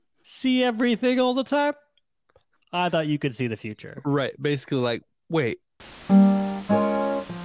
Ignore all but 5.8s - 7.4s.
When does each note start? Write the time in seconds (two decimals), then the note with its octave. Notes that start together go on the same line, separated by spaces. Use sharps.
6.09 G3 A#3 D4
6.69 G#3 C#4 F4 A#4 C#5
7.29 F3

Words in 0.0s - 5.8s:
see everything all the time? I thought you could see the future. Right. Basically, like, wait,